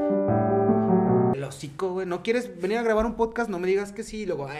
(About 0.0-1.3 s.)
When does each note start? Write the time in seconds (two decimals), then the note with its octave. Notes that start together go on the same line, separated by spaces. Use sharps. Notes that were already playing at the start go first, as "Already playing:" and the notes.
Already playing: D4 G4
0.10 G3
0.28 A2
0.49 G4
0.68 A3
0.88 F#3
1.07 B2